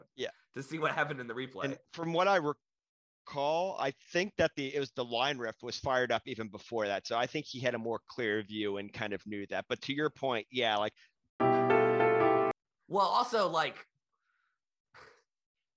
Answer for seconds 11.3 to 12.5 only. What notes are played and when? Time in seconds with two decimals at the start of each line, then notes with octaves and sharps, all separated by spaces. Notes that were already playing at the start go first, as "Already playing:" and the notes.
11.40 B2 G3 E4 G4
11.70 F4 A4
12.00 F4 A4
12.20 E4 G4